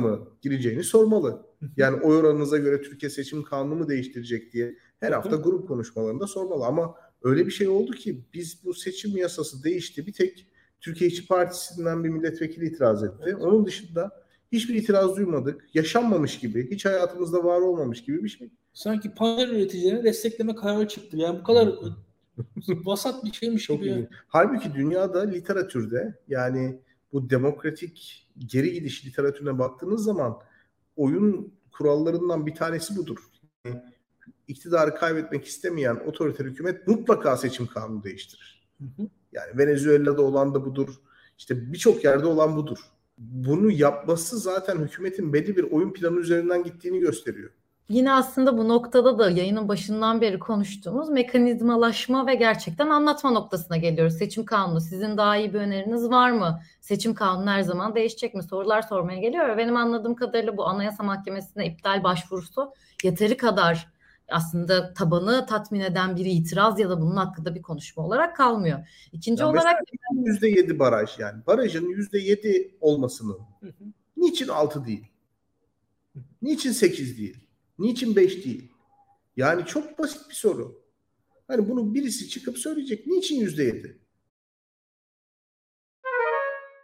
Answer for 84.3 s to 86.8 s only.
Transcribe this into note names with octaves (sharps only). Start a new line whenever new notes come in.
C5
B4
A#4
D#5
C#5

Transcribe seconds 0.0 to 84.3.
mı gireceğini sormalı. Yani oy oranınıza göre Türkiye seçim kanunu mu değiştirecek diye her hafta grup konuşmalarında sormalı. Ama öyle bir şey oldu ki biz bu seçim yasası değişti. Bir tek Türkiye İşçi Partisi'nden bir milletvekili itiraz etti. Onun dışında hiçbir itiraz duymadık. Yaşanmamış gibi, hiç hayatımızda var olmamış gibi bir şey sanki panel üreticilerine destekleme kararı çıktı. Yani bu kadar vasat bir şeymiş Çok gibi. Iyi. Halbuki dünyada literatürde yani bu demokratik geri gidiş literatürüne baktığınız zaman oyun kurallarından bir tanesi budur. Yani iktidarı kaybetmek istemeyen otoriter hükümet mutlaka seçim kanunu değiştirir. Hı hı. Yani Venezuela'da olan da budur. İşte birçok yerde olan budur. Bunu yapması zaten hükümetin belli bir oyun planı üzerinden gittiğini gösteriyor yine aslında bu noktada da yayının başından beri konuştuğumuz mekanizmalaşma ve gerçekten anlatma noktasına geliyoruz. Seçim kanunu sizin daha iyi bir öneriniz var mı? Seçim kanunu her zaman değişecek mi? Sorular sormaya geliyor. Benim anladığım kadarıyla bu Anayasa Mahkemesi'ne iptal başvurusu yeteri kadar aslında tabanı tatmin eden bir itiraz ya da bunun hakkında bir konuşma olarak kalmıyor. İkinci ya olarak yüzde yedi baraj yani barajın yüzde yedi olmasının niçin altı değil? Niçin 8 değil? Niçin 5 değil? Yani çok basit bir soru. Hani bunu birisi çıkıp söyleyecek. Niçin %7?